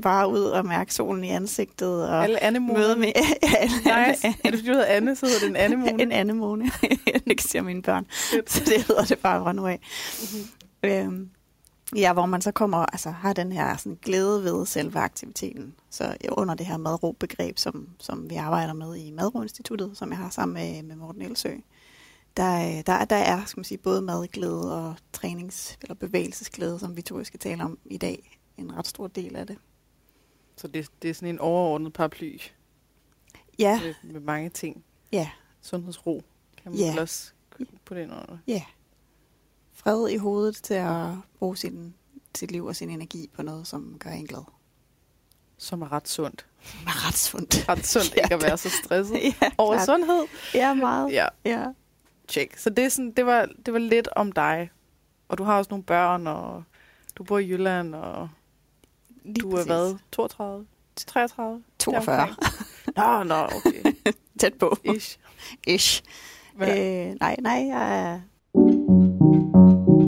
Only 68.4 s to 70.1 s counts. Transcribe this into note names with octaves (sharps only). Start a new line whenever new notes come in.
G3 A#3 D4 F#4
F#2
D#3 F#3
F#2
D#3 F#3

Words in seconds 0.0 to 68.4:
bare ud og mærke solen i ansigtet. Og alle anemoner? Møde med, alle, nice. Er det fordi, du hedder Anne, så hedder det en anemone? en anemone. det siger mine børn. så det hedder det bare fra nu af. Mm-hmm. Øhm, ja, hvor man så kommer, altså har den her sådan, glæde ved selve aktiviteten. Så under det her madro-begreb, som, som vi arbejder med i Madro-instituttet, som jeg har sammen med, med Morten Elsø, der, der, der er skal man sige, både madglæde og trænings- eller bevægelsesglæde, som vi to skal tale om i dag, en ret stor del af det. Så det, det er sådan en overordnet paraply? Ja. Med, med mange ting? Ja. Sundhedsro kan man ja. også på den under? Ja. Fred i hovedet til at bruge sin, sit liv og sin energi på noget, som gør en glad. Som er ret sundt. Som er ret sundt. Ret sundt ikke at være så stresset ja, over klart. sundhed. Ja, meget. Ja. ja. Check. Så det, er sådan, det, var, det var lidt om dig. Og du har også nogle børn, og du bor i Jylland, og Lige du er hvad? 32? 33? 42. nå, nå, okay. Tæt på. Ish. Ish. Øh, nej, nej, jeg er,